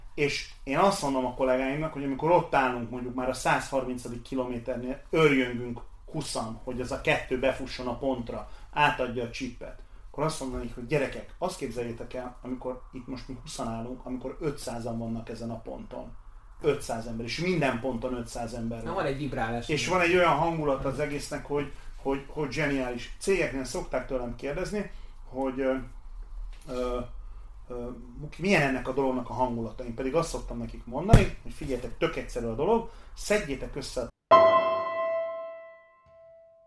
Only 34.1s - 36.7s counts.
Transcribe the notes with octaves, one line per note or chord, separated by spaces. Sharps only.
E5 C6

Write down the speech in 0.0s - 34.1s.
És én azt mondom a kollégáimnak, hogy amikor ott állunk mondjuk már a 130. kilométernél, örjöngünk 20 hogy az a kettő befusson a pontra, átadja a csipet, akkor azt mondanék, hogy gyerekek, azt képzeljétek el, amikor itt most mi 20 állunk, amikor 500-an vannak ezen a ponton. 500 ember, és minden ponton 500 ember van. Na, van egy vibrálás. És van egy olyan hangulat az egésznek, hogy, hogy, hogy zseniális. Cégeknél szokták tőlem kérdezni, hogy ö, ö, milyen ennek a dolognak a hangulata. Én pedig azt szoktam nekik mondani, hogy figyeljetek, tök egyszerű a dolog, szedjétek össze a